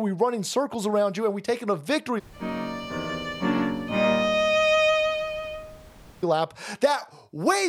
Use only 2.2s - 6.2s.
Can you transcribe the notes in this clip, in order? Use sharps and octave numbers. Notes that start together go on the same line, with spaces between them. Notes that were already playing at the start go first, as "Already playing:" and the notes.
C#3 F#3 A#3 D#4 D5
E2 C3 D#3
C#3 F#3 A#3 D4
A#2 G3 A#3 D#4 D#5